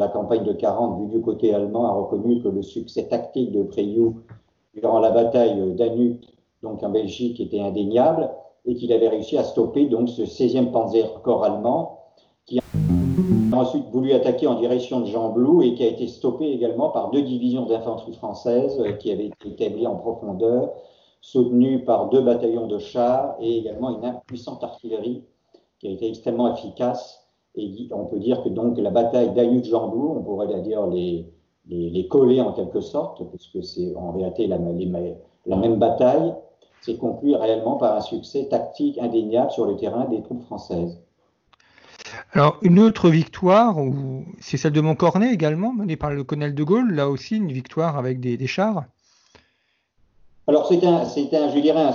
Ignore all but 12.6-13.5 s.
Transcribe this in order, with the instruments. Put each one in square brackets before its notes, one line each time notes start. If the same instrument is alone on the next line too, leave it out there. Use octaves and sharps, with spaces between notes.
[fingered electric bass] G#1
F2
C3
F#3
A2